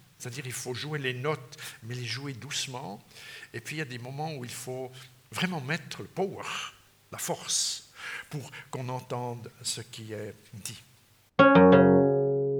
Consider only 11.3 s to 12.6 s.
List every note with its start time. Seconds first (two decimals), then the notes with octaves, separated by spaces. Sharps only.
11.39 C#4
11.55 F#2
11.72 C#3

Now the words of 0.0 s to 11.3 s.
c'est-à-dire il faut jouer les notes, mais les jouer doucement. Et puis il y a des moments où il faut vraiment mettre le power, la force, pour qu'on entende ce qui est dit.